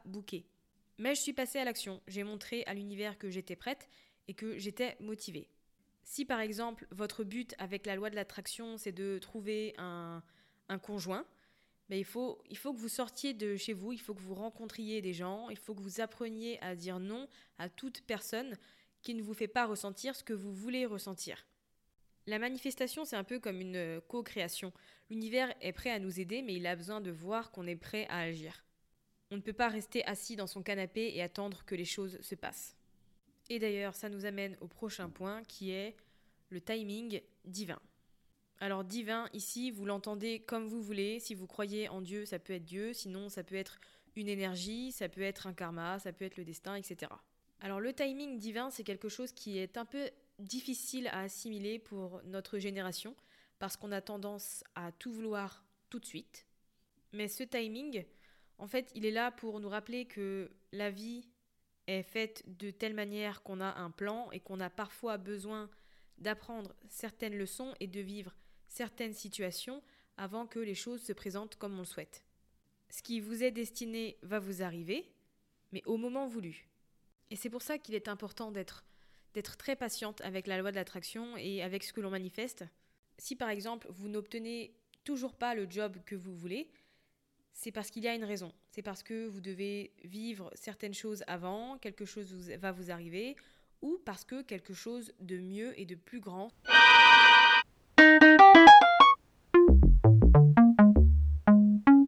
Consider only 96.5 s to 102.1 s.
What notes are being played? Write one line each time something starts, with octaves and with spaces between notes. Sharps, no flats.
A#5 B5 D6 D#6 F#6 G6
D#4
D#4
G4
E4
G#5
F5
C#6
F4
C2
F1
A2
A#1
D3
A#3
G#3
D2
G#3
C#4